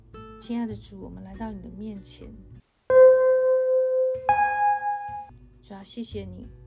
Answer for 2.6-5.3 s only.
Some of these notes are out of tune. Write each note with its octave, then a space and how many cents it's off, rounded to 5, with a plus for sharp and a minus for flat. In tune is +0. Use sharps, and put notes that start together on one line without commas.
C5 -25
G#5 -10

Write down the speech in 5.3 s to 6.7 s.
主要谢谢你，